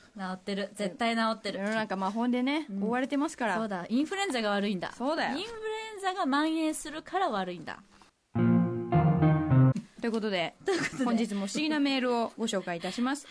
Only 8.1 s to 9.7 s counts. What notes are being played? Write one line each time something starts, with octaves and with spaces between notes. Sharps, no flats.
A#2 F3
F2 D#3 F4
D#3 D#4
C3 C4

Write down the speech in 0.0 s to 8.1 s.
治ってる。絶対治ってる。世の中魔法でね、追われてますから。そうだ。インフルエンザが悪いんだ。そうだよインフルエンザが蔓延するから悪いんだ。